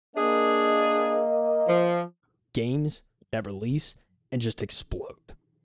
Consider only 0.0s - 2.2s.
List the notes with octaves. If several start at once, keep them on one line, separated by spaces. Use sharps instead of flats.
A#3 D4 G#4 D#5
F3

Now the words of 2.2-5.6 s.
games that release and just explode.